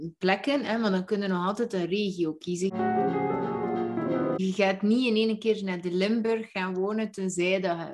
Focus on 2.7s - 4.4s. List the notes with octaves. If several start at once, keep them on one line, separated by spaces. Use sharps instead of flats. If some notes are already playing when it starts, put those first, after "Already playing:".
Already playing: A2 F#3
F#4
C#3 F3 G4
G#4
A#2 F#3 A4
G#4
F#4
A#2 F#3 F4
C3 D#3 F#3 E4
C4
B3
C4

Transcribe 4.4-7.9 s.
Je gaat niet in één keer naar de Limburg gaan wonen, tenzij dat